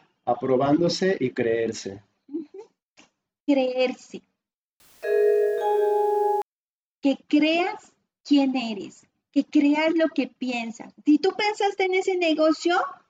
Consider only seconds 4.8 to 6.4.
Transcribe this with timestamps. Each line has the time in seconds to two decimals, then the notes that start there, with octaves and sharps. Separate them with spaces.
5.03 G#4 A#4 D#5 E5
5.58 G4 G#4 D#5 G#5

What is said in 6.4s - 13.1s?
Que creas quién eres, que creas lo que piensas. Si tú pensaste en ese negocio,